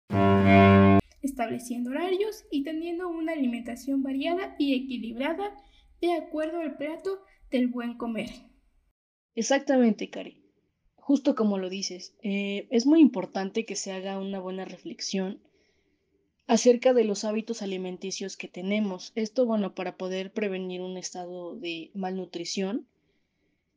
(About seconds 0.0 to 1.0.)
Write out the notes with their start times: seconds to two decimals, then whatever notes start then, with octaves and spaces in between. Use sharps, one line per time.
0.11 G2
0.43 G2